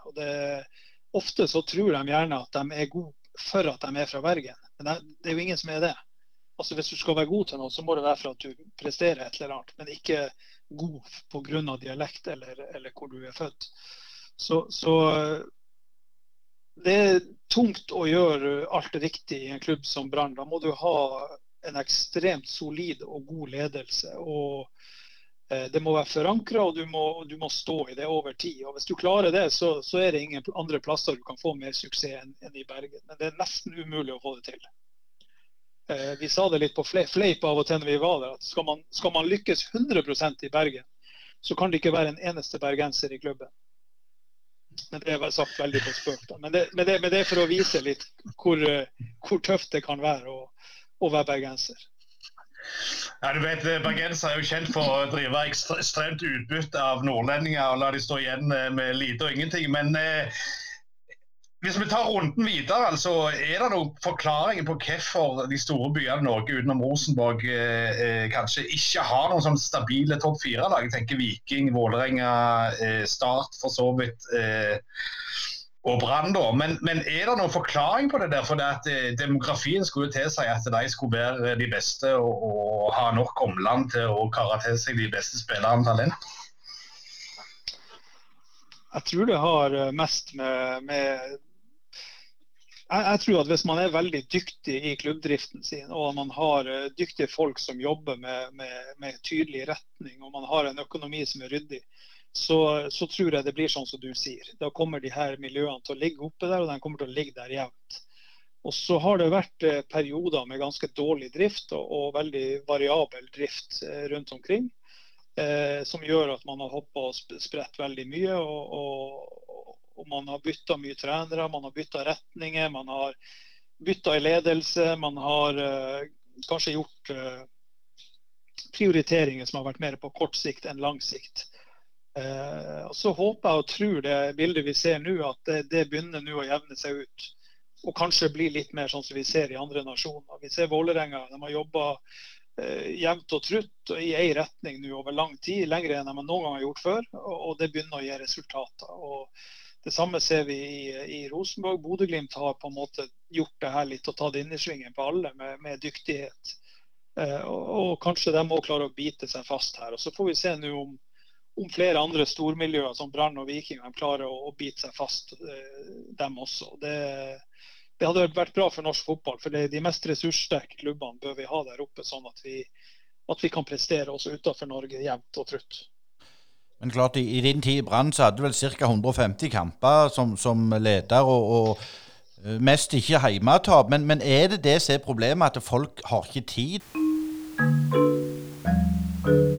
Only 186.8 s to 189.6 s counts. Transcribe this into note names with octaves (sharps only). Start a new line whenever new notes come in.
D#4
D3 A#3 G#6
D4 F#4 A4 B4 C6
D#2 F3 G3 F5
D3 F#3 D4 G#4 B4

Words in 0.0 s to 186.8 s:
Og det, ofte så tror de gjerne at de er gode for at de er fra Bergen, men det, det er jo ingen som er det. Altså Hvis du skal være god til noe, så må det være for at du presterer et eller annet, men ikke god pga. dialekt eller, eller, hvor du er født. Så, så, det er tungt å gjøre alt riktig i en klubb som Brann. Da må du ha en ekstremt solid og god ledelse. og eh, Det må være forankra, og du må, du må, stå i det over tid. og Hvis du klarer det, så, så, er det ingen andre plasser du kan få mer suksess enn, enn i Bergen. Men det er nesten umulig å få det til. Eh, vi sa det litt på fleip av og til når vi var der, at skal man, skal man lykkes 100% i Bergen, så kan det ikke være en eneste bergenser i klubben. Men Det er sagt veldig på spøk. Men men, men det, er for å vise litt hvor, eh, hvor tøft det kan være å, å være bergenser. Ja, du vet, eh, Bergenser er jo kjent for å drive ekstremt utbytte av nordlendinger og la de stå igjen med lite og ingenting. Men eh, hvis vi tar runden videre, altså, er det noen forklaringer på hvorfor de store byene i Norge utenom Rosenborg eh, eh, kanskje ikke har noen sånn stabile topp fire-lag? Jeg tenker Viking, Vålerenga, eh, Start for så vidt. Eh, og Brann, da. Men, men, er det noen forklaring på det der? For det at eh, demografien skulle tilsi at de skulle være de beste og, og ha nok omland til å kare til seg de beste spillerne talent? Jeg tror det har eh, mest med, med jeg, jeg, tror at hvis man er veldig dyktig i klubbdriften sin, og man har uh, dyktige folk som jobber med, med, med, tydelig retning, og man har en økonomi som er ryddig, så, så, tror jeg det blir sånn som du sier. Da kommer de her miljøene til å ligge oppe der, og de kommer til å ligge der jevnt. Og så har det vært uh, perioder med ganske dårlig drift og, og veldig variabel drift uh, rundt omkring. som gjør at man har hoppa og spredt veldig mye. og, og og man har bytta mye trenere, man har bytta retninger, man har bytta i ledelse. Man har uh, kanskje gjort uh, prioriteringer som har vært mer på kort sikt enn lang sikt. Uh, og Så håper jeg og tror det bildet vi ser nå, at det, det begynner nå å jevne seg ut. Og kanskje bli litt mer sånn som vi ser i andre nasjoner. Vi ser Vålerenga. De har jobba jevnt og trutt i én retning nå over lang tid, lenger enn man noen gang har gjort før. Og, og det begynner å gi resultater. Og det samme ser vi i, i Rosenborg. Bodø-Glimt har på en måte gjort det her litt og tatt innersvingen på alle med, med dyktighet. Eh, og, og, kanskje de må klare å bite seg fast her. Og Så får vi se nå om, om flere andre stormiljøer som Brann og Viking klarer å, å, bite seg fast, eh, dem også. Det, det hadde vært bra for norsk fotball. For det, de mest ressurssterke klubbene bør vi ha der oppe, sånn at vi, at vi kan prestere også utenfor Norge jevnt og trutt. Men klart, i, i din tid i Brann så hadde du vel ca. 150 kamper som, som leder, og, og, eh, mest ikke hjemmetap. Men, men, er det det som er problemet, at folk har ikke tid?